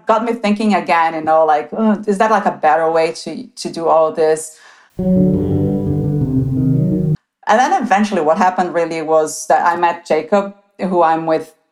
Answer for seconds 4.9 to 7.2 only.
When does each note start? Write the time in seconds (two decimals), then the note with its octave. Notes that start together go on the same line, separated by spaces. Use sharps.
4.99 F#3
5.16 D3
5.34 G2
5.51 D3
5.69 G2
5.86 D3
6.04 D3
6.21 C3
6.39 C3
6.57 D#3
6.74 F#3
6.92 D#3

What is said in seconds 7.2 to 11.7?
And then eventually, what happened really was that I met Jacob, who I'm with